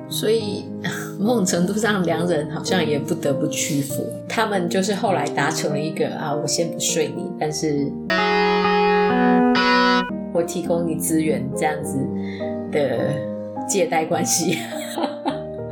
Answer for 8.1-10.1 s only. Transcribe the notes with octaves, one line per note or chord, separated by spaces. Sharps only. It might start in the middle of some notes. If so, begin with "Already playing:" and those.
Already playing: F#3 E4
G#4
G#4
B3
F#3 B4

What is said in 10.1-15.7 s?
我提供你资源这样子的借贷关系。